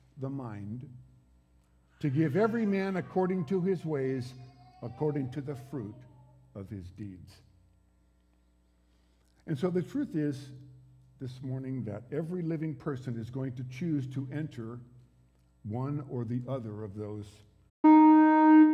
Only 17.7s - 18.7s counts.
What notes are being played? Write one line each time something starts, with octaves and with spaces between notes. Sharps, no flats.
D#4